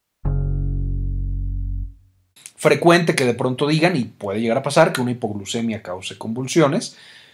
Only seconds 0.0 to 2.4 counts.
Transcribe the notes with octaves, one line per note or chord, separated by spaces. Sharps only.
F#1 C#3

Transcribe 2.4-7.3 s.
Frecuente que de pronto digan, y puede llegar a pasar, que una hipoglucemia cause convulsiones,